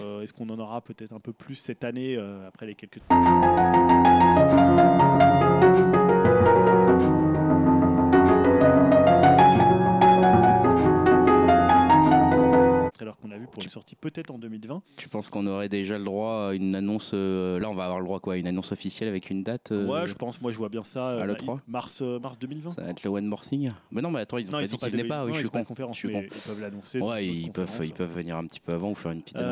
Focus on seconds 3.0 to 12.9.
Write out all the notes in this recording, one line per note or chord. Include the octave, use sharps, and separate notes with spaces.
F2 A#5
F3 A#5
F3 G#5
F3 F#5
F3 A#5
F2 A#5
F2 G#5
F3 A#5
C#3 D#5
F#2
F5
F3
F5
F#2
C#3 A#5
F#2
F5
C#3
G#4
F3
F#3 F#4
F#3 F#4
F#3 G#4
F#3 A#4
A#2 B4
A#2
A#4
F#3
A#4
F#3
F2 F#4
D#3
D#3
D#3
F2
F2
F2
F2
F#2 F#4
F#2 G#4
F#2 B4
C#3 D#5
F#2
F#2 D#5
F3 F5
C#3 F#5
F#3 G#5
A#2
G#5
F#3
F#3
F#3 G#5
F#3
F#5
A#2
F#5
A#2
F2 G#4
D#3
F#4
D#3
F#4
F2
F2 G#4
F2
F5
F2
G#5
F2
D#3 A#5
F2
F#5
F2
B4
F2
F2 B4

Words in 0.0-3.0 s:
euh, Est-ce qu'on en aura peut-être un peu plus cette année euh, après les quelques